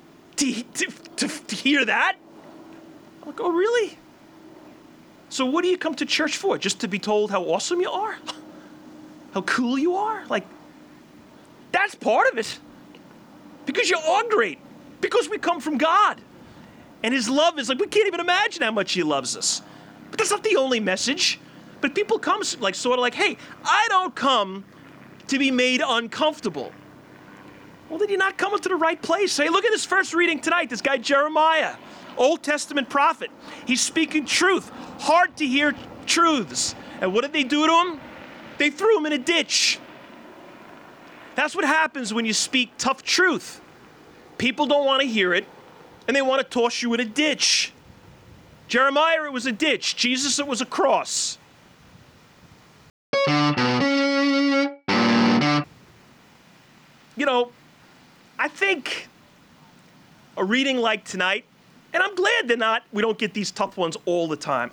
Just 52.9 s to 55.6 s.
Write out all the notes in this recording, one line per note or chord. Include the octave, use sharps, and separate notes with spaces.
C#5
D3
B2
C#4
G2 A#2
D3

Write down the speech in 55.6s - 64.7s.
You know, I think a reading like tonight, and I'm glad they're not, we don't get these tough ones all the time.